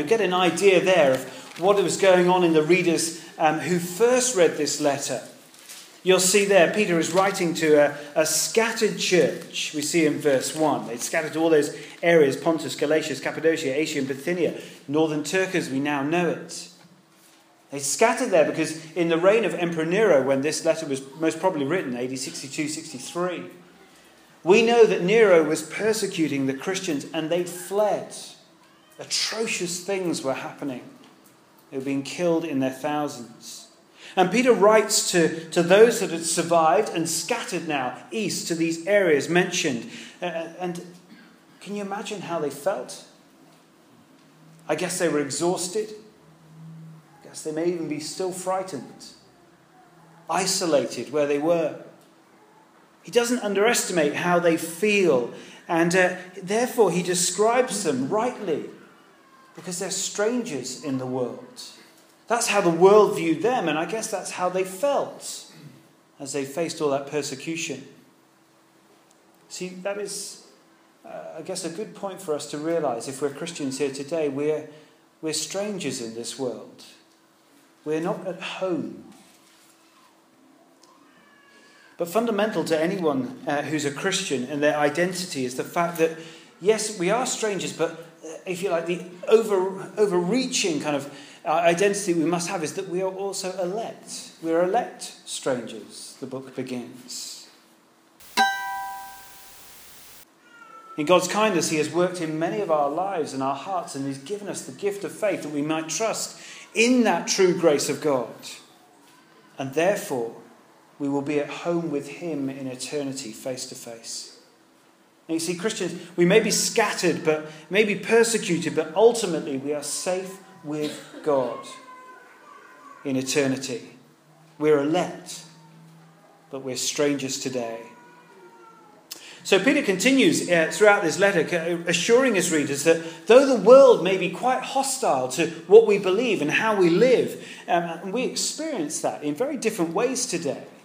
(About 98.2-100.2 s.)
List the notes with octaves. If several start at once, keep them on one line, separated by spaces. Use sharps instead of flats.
G5 B5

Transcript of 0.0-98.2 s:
You'll get an idea there of what was going on in the readers um, who first read this letter. You'll see there, Peter is writing to a, a, scattered church. We see in verse 1. They'd scattered to all those areas Pontus, Galatia, Cappadocia, Asia, and Bithynia, northern Turkey as we now know it. They scattered there because in the reign of Emperor Nero, when this letter was most probably written, AD 62 63, we know that Nero was persecuting the Christians and they fled. Atrocious things were happening. They were being killed in their thousands. And Peter writes to, to those that had survived and scattered now east to these areas mentioned. Uh, and can you imagine how they felt? I guess they were exhausted. Guess they may even be still frightened, isolated where they were. He doesn't underestimate how they feel, and uh, therefore he describes them rightly because they're strangers in the world. That's how the world viewed them, and I guess that's how they felt as they faced all that persecution. See, that is, uh, I guess, a good point for us to realize if we're Christians here today. We're, we're strangers in this world, we're not at home. But fundamental to anyone uh, who's a Christian and their identity is the fact that, yes, we are strangers, but uh, if you like, the over, overreaching kind of uh, identity we must have is that we are also elect. We're elect strangers, the book begins.